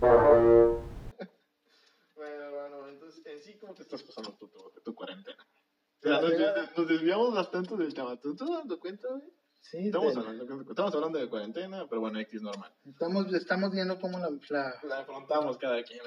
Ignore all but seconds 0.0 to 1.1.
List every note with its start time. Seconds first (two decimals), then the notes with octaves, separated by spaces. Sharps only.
0.02 B2
0.09 A#2
0.16 A2
0.23 D3
0.30 A#2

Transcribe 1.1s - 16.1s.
bueno, bueno, entonces, en sí, ¿cómo te estás pasando tu, tu, tu cuarentena? O sea, nos, nos desviamos bastante del tema. ¿Tú te dando cuenta, güey? Sí, Estamos de- hablando, estamos hablando de cuarentena, pero bueno, X normal. estamos, estamos viendo cómo la, la- La afrontamos cada quien.